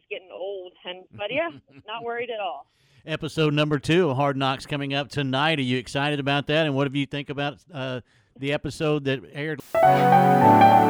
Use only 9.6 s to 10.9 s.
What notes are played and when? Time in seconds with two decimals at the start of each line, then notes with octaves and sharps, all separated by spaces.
9.75 E5
9.83 C#3 F#3 B3 F#5
10.12 G5
10.41 A2 F#3 A3 D4 A5
10.61 G5
10.72 G5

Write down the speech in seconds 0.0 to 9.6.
getting old. And but yeah, not worried at all. Episode number two of Hard Knocks coming up tonight. Are you excited about that? And what do you think about uh, the episode that aired